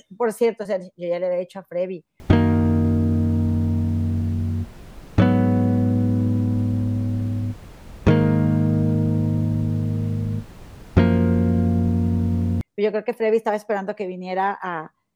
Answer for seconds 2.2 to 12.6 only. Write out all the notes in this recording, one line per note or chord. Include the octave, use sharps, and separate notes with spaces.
F#2 D#3 A#3
G#2 F#3 B3
G#2 D#3 A#3
F#2 F3 A#3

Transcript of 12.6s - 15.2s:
yo creo que Freddy estaba esperando que viniera a,